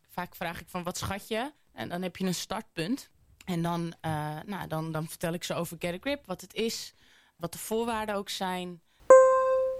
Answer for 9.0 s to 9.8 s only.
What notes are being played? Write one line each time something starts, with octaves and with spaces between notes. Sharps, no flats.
C5